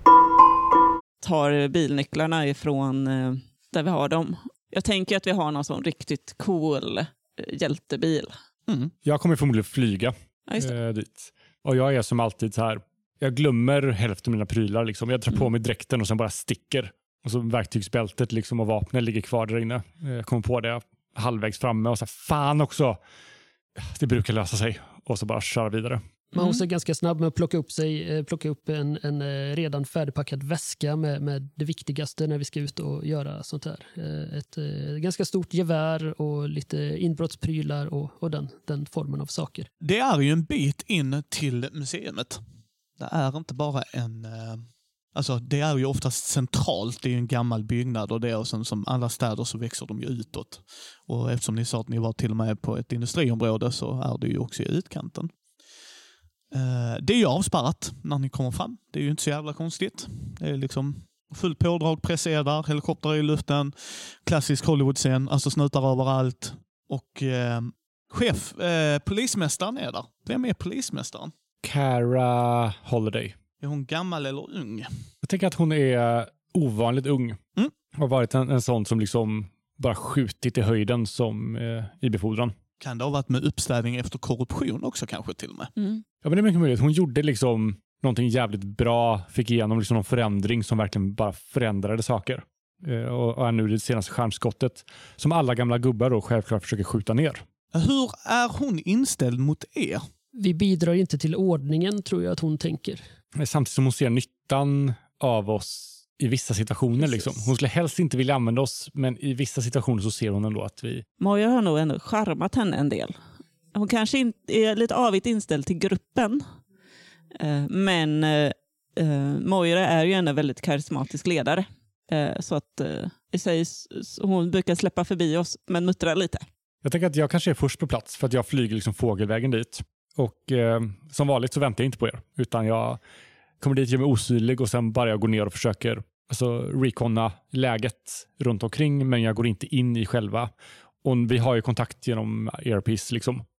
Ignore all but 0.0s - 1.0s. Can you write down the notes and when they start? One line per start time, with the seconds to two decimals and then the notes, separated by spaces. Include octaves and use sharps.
0.06 E4 B4 B5 D6
0.38 A5 C6
0.71 E4 B4 B5 D6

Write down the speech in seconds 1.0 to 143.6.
tar bilnycklarna ifrån eh, där vi har dem. Jag tänker att vi har någon sån riktigt cool eh, hjältebil. Mm. Jag kommer förmodligen flyga Ja, eh, dit. Och jag är som alltid så här. Jag glömmer hälften av mina prylar. Liksom. Jag drar på mig dräkten och sen bara sticker. Och så verktygsbältet liksom, och vapnet ligger kvar där inne. Jag kommer på det halvvägs framme och så här, fan också. Det brukar lösa sig. Och så bara köra vidare. Maus är ganska snabb med att plocka upp, sig, eh, plocka upp en, en eh, redan färdigpackad väska med, med det viktigaste när vi ska ut och göra sånt här. Eh, Ett eh, ganska stort gevär och lite inbrottsprylar och, och den, den formen av saker. Det är ju en bit in till museet. Det är inte bara en, Alltså det är ju oftast centralt, det är en gammal byggnad och det och sen som alla städer så växer de ju utåt. Och eftersom ni sa att ni var till och med på ett industriområde så är det ju också i utkanten. Eh, Det är ju avspärrat när ni kommer fram. Det är ju inte så jävla konstigt. Det är liksom fullt pådrag, pressedar, helikoptrar i luften, klassisk Hollywood-scen, alltså snutar överallt. Och eh, chef, eh, polismästaren är där. Vem är polismästaren? Cara Holiday. Är hon gammal eller ung? Jag tänker att hon är ovanligt ung. Mm. Har varit en, en sån som liksom bara skjutit i höjden som eh, i befordran. Kan det ha varit med uppstädning efter korruption också kanske till och med? Mm. Ja, men det är mycket möjligt. Hon gjorde liksom någonting jävligt bra, fick igenom liksom någon förändring som verkligen bara förändrade saker. Eh, och, och är nu det senaste stjärnskottet som alla gamla gubbar då självklart försöker skjuta ner. Hur är hon inställd mot er? Vi bidrar inte till ordningen, tror jag att hon tänker. Samtidigt som hon ser nyttan av oss i vissa situationer. Precis. Liksom. Hon skulle helst inte vilja använda oss, men i vissa situationer så ser hon ändå att vi... Moira har nog ändå charmat henne en del. Hon kanske är lite avigt inställd till gruppen. Eh, Men eh, eh, Moira är ju en väldigt karismatisk ledare. Eh, Så att i sig, hon brukar släppa förbi oss, men muttrar lite. Jag tänker att jag kanske är först på plats för att jag flyger liksom fågelvägen dit. Och eh, som vanligt så väntar jag inte på er, utan jag kommer dit, gör mig osynlig och sen bara jag går ner och försöker alltså, reconna läget runt omkring, men jag går inte in i själva. Och vi har ju kontakt genom Airpiece, liksom.